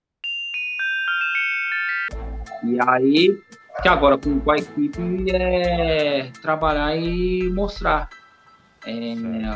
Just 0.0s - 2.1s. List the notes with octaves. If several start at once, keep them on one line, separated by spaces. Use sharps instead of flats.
F7
D#7
G6
F6
E7
C#7
A6
B6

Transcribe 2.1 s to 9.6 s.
e aí, que agora com, com a equipe é trabalhar e mostrar. É,